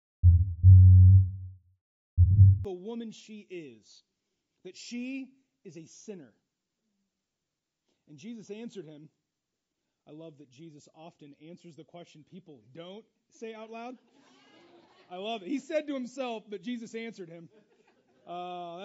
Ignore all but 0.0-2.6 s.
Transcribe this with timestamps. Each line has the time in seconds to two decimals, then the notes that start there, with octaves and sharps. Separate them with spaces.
0.23 F2
0.63 F#2
2.18 F2
2.31 A2
2.37 F#2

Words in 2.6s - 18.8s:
a woman she is, that she is a sinner. And Jesus answered him. I love that Jesus often answers the question people don't say out loud. I love it. He said to himself, but Jesus answered him. Uh,